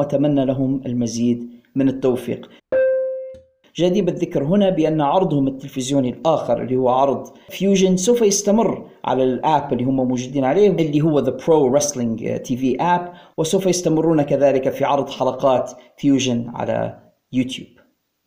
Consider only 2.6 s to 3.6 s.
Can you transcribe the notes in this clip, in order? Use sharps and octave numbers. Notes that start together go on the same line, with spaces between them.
C5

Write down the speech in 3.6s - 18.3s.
جدير الذكر هنا بأن عرضهم التلفزيوني الآخر اللي هو عرض Fusion سوف يستمر على ال app اللي هم موجودين عليه اللي هو The Pro Wrestling TV app وسوف يستمرون كذلك في عرض حلقات Fusion على يوتيوب